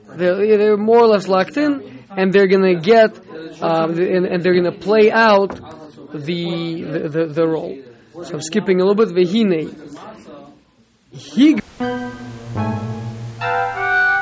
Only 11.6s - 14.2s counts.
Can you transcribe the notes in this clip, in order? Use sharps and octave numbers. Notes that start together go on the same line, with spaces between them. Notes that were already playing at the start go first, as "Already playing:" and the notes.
A#2 B3 B5 G6
G#2 A3 G#5
B4 F5 G5 A5 A#5 E6
G4 F#5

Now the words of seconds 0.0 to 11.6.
They're, they're more or less locked in, and they're going to get, uh, and, and they're going to play out the the, the, the role. So I'm skipping a little bit. Vehine